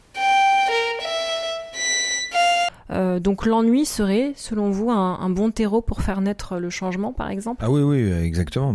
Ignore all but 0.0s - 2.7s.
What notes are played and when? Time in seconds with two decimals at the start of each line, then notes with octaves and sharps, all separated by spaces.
0.18 G5
0.71 A#4
1.02 E5
1.77 B6
2.33 F5